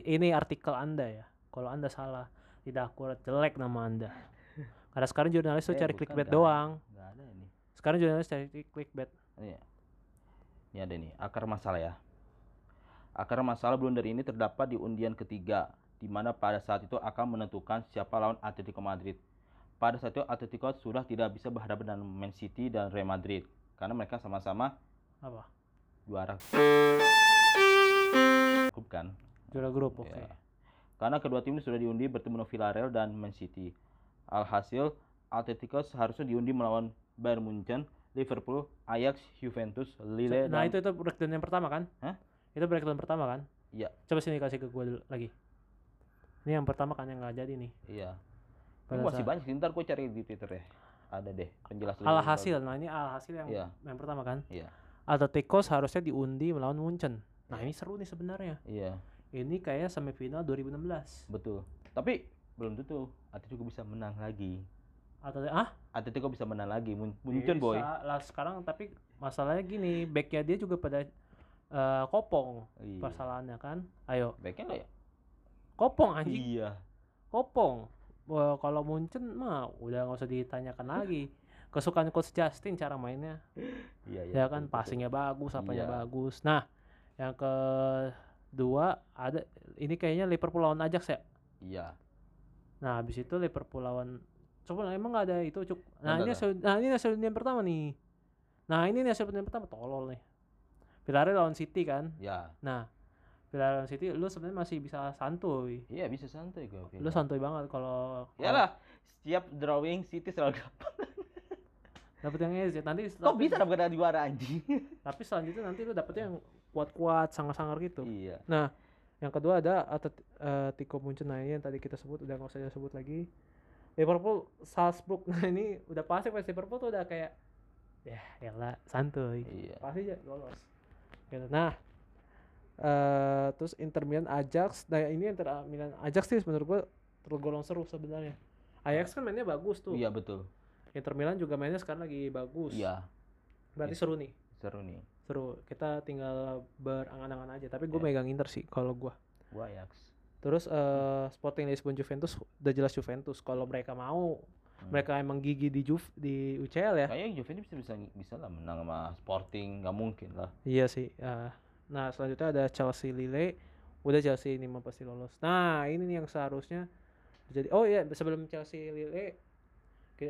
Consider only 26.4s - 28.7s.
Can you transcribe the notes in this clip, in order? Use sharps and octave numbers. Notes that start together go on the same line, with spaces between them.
D3
A5
G4
C4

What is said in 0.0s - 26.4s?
ini artikel Anda ya. Kalau Anda salah, tidak akurat, jelek nama Anda. Karena sekarang jurnalis tuh Eh, cari bukan, clickbait doang. Nggak ada ini. Sekarang jurnalis cari clickbait. Ini, ini ada nih, akar masalah ya. Akar masalah blunder ini terdapat di undian ketiga, di mana pada saat itu akan menentukan siapa lawan Atletico Madrid. Pada saat itu Atletico sudah tidak bisa berhadapan dengan Man City dan Real Madrid, karena mereka sama-sama Apa? juara